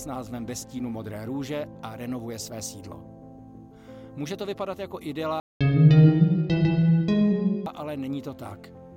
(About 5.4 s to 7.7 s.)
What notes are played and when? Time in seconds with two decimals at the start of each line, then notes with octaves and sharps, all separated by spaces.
5.61 C#3
5.76 D#3
5.91 D#3
6.06 E3
6.20 F#3
6.50 E3
6.65 E3
7.08 G#3
7.31 F#3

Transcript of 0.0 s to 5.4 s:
s názvem Ve stínu modré růže a renovuje své sídlo. Může to vypadat jako idyla,